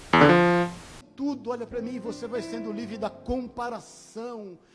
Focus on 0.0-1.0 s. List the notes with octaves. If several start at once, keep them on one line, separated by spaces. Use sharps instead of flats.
E2
D3
F3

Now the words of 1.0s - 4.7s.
tudo, olha para mim, você vai sendo livre da comparação